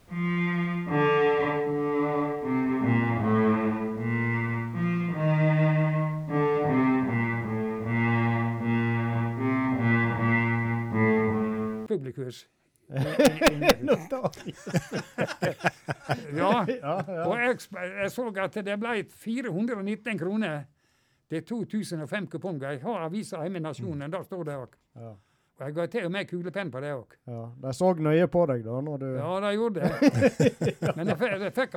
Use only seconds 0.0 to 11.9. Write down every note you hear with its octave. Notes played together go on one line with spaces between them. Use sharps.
F3
D3
D3
C3
A#2
A2
A#2
F3
D#3
D3
C3
A#2
A2
A#2
A#2
C3
A#2
A#2
A2
A2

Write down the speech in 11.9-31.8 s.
publikus. ja, Ja, ja. og jeg, jeg så at det ble 419 kroner til 2005 kuponger. Jeg har avisa hjemme i Nasjonen, der står det òg. Ja. Og jeg ga til og med kulepenn på det òg. ja. De så nøye på deg da, når du Ja, de gjorde det. Men jeg, jeg fikk